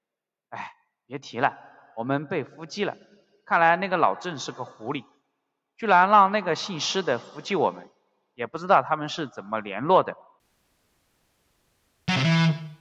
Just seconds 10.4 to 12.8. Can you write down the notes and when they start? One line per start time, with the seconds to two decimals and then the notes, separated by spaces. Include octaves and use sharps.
12.08 F#3
12.16 C3
12.24 E3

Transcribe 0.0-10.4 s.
哎。别提了，我们被伏击了。看来那个老郑是个狐狸，居然让那个姓施的伏击我们，也不知道他们是怎么联络的。